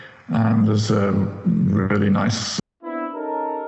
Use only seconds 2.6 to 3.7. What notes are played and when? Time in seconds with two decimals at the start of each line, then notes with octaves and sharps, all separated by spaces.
2.83 B3 C4 D4 E4
3.14 C#4 D#4 G4 A4 A#4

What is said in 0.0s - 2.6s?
um, there's a really nice